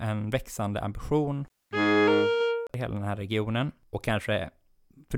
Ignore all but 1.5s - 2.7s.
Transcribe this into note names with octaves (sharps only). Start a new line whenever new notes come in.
G#2 G#4
A#4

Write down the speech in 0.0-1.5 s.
en växande ambition